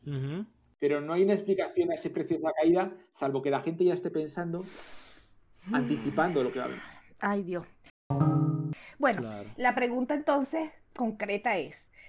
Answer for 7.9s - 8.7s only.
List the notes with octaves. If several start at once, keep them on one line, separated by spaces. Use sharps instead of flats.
C#3
D#3